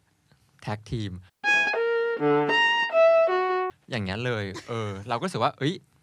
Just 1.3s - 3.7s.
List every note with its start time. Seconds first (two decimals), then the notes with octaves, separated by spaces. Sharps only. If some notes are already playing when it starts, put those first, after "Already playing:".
1.45 G#5
1.76 A#4
2.20 D3
2.51 A#5
2.92 E5
3.30 F#4